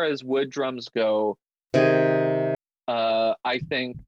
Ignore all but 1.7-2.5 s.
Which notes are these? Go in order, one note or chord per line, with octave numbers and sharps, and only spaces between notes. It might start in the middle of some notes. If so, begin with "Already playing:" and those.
C3 D#3 G#4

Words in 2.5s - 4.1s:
uh, I think